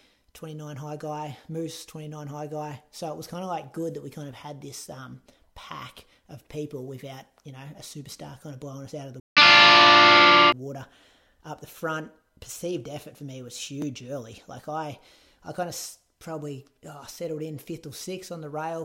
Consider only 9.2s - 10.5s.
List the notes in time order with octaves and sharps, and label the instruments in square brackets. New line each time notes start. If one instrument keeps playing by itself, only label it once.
[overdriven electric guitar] D4 F4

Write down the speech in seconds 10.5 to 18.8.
water. Up the front, perceived effort for me was huge early. Like I, I kind of probably oh, settled in fifth or sixth on the rail.